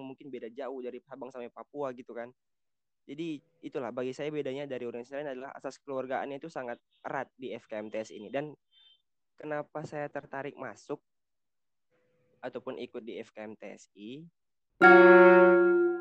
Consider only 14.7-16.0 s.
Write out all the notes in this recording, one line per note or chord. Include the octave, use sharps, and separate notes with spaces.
F#3 F4 F#5 F6 G#6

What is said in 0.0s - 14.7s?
yang mungkin beda jauh dari Sabang sampai Papua gitu kan. Jadi itulah bagi saya bedanya dari organisasi lain adalah asas keluargaannya itu sangat erat di FKMTS ini. Dan kenapa saya tertarik masuk ataupun ikut di FKMTSI